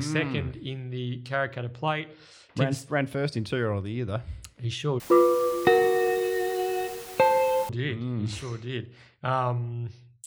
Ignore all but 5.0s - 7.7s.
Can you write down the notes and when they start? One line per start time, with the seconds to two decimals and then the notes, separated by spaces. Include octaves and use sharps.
5.10 F4 B4 D6
5.67 F#4 A#4
7.20 C5 A5